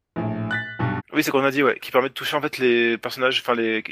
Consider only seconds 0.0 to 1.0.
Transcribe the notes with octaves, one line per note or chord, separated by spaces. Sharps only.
A#1 A2
F#6 A6 B6
B1 G2 B2